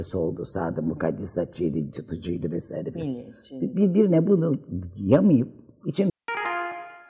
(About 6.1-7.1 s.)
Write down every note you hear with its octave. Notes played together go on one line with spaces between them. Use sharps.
A#4
G#4
F4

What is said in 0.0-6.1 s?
soldu, sağdı, mukaddesatçıydı, tutucuydu vesaire. falan. Milliyetçi. Birbirine bunu yamayıp için